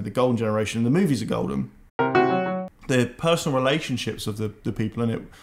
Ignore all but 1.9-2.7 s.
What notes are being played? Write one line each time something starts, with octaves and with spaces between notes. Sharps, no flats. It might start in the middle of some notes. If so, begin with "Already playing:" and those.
C3 A#4
C3 F#4
F#3
F#3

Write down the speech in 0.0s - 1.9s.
the golden generation. The movies are golden.